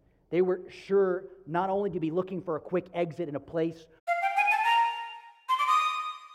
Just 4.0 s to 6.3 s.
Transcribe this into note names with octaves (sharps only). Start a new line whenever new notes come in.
F5
G5
G#5
A5
A#5
C6
D6
D#6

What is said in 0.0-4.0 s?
They were sure not only to be looking for a quick exit and a place